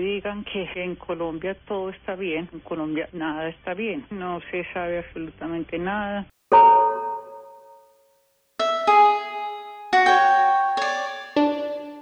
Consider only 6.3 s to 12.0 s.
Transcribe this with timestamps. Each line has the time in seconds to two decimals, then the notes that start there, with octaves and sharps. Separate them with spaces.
6.52 A4 C#5 A#5
8.59 E5
8.87 G#4
9.93 F#4
10.06 C#5 G5
10.77 C#5 D5
11.36 D4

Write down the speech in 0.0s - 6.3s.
digan que en Colombia todo está bien, en Colombia nada está bien. No se sabe absolutamente nada,